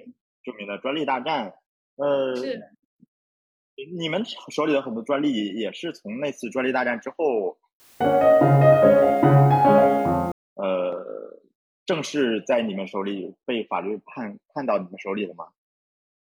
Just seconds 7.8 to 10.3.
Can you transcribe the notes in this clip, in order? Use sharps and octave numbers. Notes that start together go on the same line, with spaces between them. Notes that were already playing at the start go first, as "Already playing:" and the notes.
A#3 C#4 F#5
D#5
C#3 F5
D#5
D#5
G#3 C#4 C#5
F5
C#3 F#5
G#5
G#3 C#4
F5
F2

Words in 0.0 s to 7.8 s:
著名的专利大战。呃，是。你们手里的很多专利也是从那次专利大战之后，